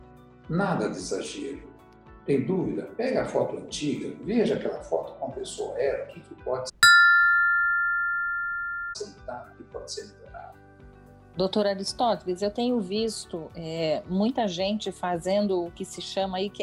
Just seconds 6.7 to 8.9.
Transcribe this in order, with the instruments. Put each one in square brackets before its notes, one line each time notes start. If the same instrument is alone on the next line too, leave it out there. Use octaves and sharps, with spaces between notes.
[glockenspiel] F6 A6